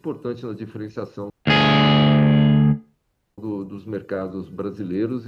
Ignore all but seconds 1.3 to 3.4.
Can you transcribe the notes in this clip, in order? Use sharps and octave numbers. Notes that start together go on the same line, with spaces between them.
D2 G#4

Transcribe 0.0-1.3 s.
importante na diferenciação